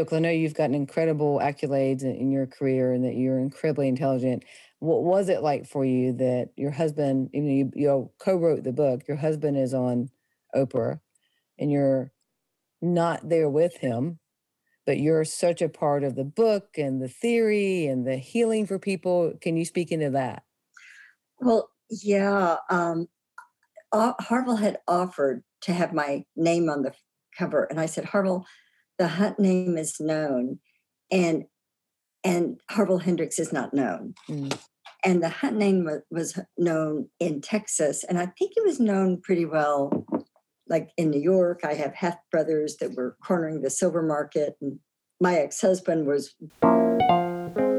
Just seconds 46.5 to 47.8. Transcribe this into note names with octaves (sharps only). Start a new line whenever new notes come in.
F3 A#3 C#4 E4
F#5
F3 F5
G#3 C4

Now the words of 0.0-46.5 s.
Because I know you've gotten incredible accolades in, in your career and that you're incredibly intelligent. What was it like for you that your husband, even though you, you co wrote the book, your husband is on Oprah and you're not there with him, but you're such a part of the book and the theory and the healing for people? Can you speak into that? Well, yeah. Um, uh, Harville had offered to have my name on the cover. And I said, Harville, the Hunt name is known, and and Harville Hendrix is not known. Mm. And the Hunt name was, was known in Texas, and I think it was known pretty well, like in New York. I have half brothers that were cornering the silver market, and my ex-husband was